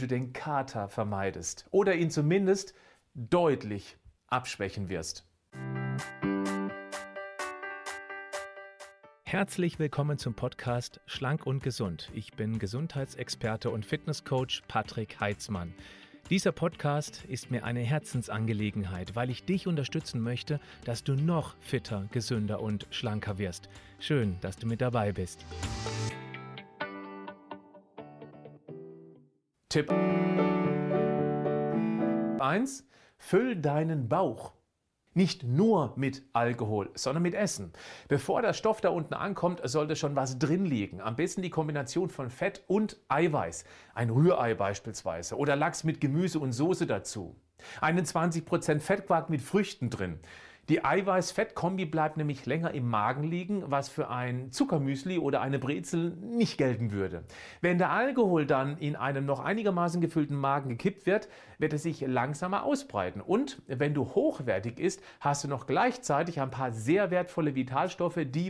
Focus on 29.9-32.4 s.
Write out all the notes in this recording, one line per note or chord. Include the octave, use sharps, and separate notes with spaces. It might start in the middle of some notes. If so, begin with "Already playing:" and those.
Already playing: E3 F#3 D4 A4 D5
E3
D4 A4 D5
D3
A3 F#4 D5
D3
A3 F#4 D5
E3 A3
B3 E4 D5